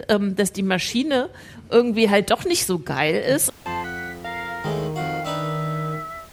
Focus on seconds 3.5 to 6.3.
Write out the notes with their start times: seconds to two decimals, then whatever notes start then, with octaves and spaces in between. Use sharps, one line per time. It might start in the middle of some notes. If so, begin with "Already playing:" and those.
3.66 F2 C5 A5
3.84 F#5 B6
4.24 A#4 F5
4.64 D#2 A2 D#3 G#3
4.96 F2 F#4 F5
5.25 D4 D#4 B4 E5